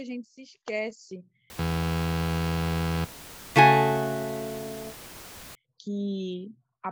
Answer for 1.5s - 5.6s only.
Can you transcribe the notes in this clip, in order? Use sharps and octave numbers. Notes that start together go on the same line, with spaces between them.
E2
C#3 A3 F#4 G#5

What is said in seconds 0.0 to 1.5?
gente se esquece